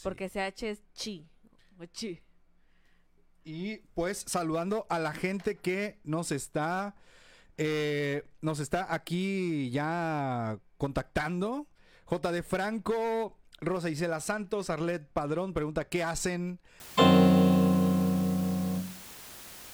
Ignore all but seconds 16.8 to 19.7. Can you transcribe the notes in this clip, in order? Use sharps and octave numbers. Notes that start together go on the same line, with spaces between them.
F#2 D#3 C4 A5 C6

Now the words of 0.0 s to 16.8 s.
Porque CH es chi. O chi. Y pues saludando a la gente que nos está, eh, nos está aquí ya contactando. JD Franco, Rosa Isela Santos, Arlet Padrón pregunta ¿qué hacen?